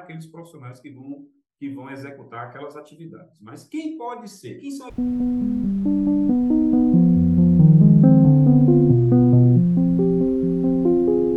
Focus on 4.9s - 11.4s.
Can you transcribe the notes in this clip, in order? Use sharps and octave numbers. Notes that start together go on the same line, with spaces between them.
B3
B3
G#3
G3
D4
D4
B3
D#4
B3
F3
F2
F3
D#3
G#3
C4
D3
B3
F4
B2
B3
B2
F3
C4
G4
C4
F3
C4
F4
G#4